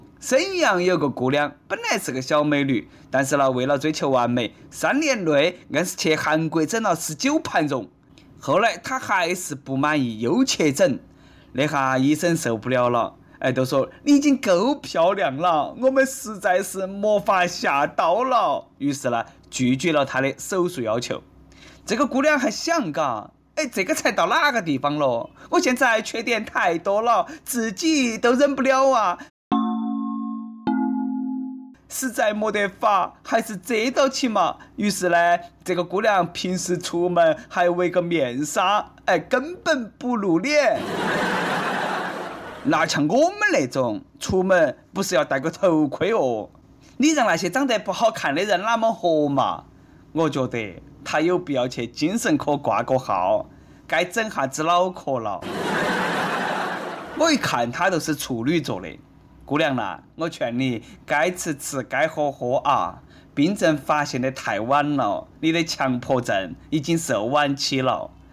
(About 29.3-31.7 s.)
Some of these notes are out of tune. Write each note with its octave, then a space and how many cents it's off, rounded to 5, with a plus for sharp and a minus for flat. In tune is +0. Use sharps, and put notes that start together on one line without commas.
A3 +35 C#4 +0 C6 +45
A3 +0 C4 +0